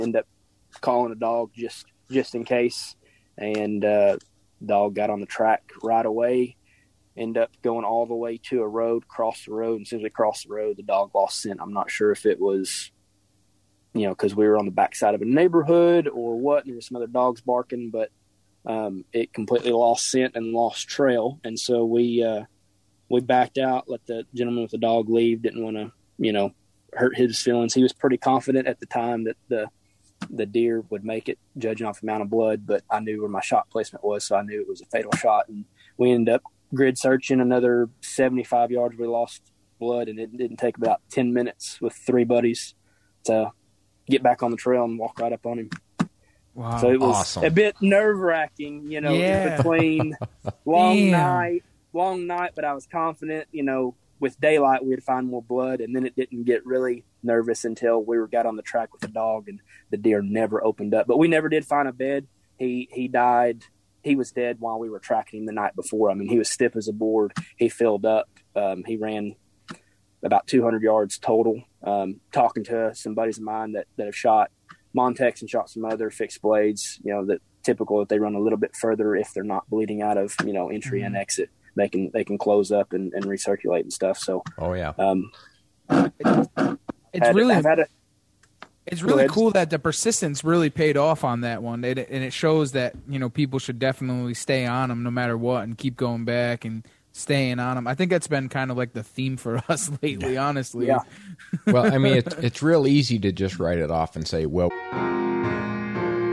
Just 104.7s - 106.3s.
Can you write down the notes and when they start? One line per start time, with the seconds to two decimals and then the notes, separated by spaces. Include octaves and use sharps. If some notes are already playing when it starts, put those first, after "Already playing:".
Already playing: F#4 A#4
104.92 C3 F3 G#3
105.43 A#2 G#3
105.95 A#2 F3 G#3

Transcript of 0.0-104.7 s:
Ended up calling a dog just just in case, and uh, dog got on the track right away end up going all the way to a road, cross the road, and as soon as we crossed the road, the dog lost scent. I'm not sure if it was, you know, because we were on the backside of a neighborhood or what, and there was some other dogs barking, but um, it completely lost scent and lost trail, and so we uh, we backed out, let the gentleman with the dog leave. Didn't want to, you know, hurt his feelings. He was pretty confident at the time that the the deer would make it, judging off the amount of blood. But I knew where my shot placement was, so I knew it was a fatal shot. And we ended up grid searching another 75 yards. We lost blood, and it didn't take about 10 minutes with three buddies to get back on the trail and walk right up on him. Wow, so it was awesome. a bit nerve wracking, you know, yeah. between long night, long night, but I was confident, you know, with daylight we'd find more blood, and then it didn't get really nervous until we were got on the track with the dog, and the deer never opened up. But we never did find a bed. He he died he was dead while we were tracking him the night before. I mean, he was stiff as a board. He filled up. Um, he ran about 200 yards total. Um, talking to some buddies of mine that, that have shot Montecs and shot some other fixed blades, you know, that typical that they run a little bit further if they're not bleeding out of, you know, entry mm-hmm. and exit. They can they can close up and, and recirculate and stuff. So, oh yeah, um, it's had, really had a, it's really cool that the persistence really paid off on that one, it, and it shows that you know people should definitely stay on them no matter what, and keep going back and staying on them. I think that's been kind of like the theme for us lately, honestly. Yeah. well, I mean, it's it's real easy to just write it off and say, "Well,